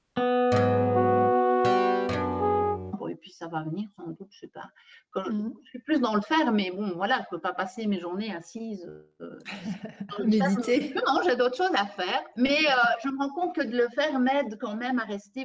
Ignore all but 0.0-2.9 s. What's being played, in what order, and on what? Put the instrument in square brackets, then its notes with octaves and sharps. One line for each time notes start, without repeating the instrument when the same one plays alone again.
[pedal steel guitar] B3
[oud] G#2 F#3
[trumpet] F#4
[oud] G3
F#2 D4
[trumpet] G#4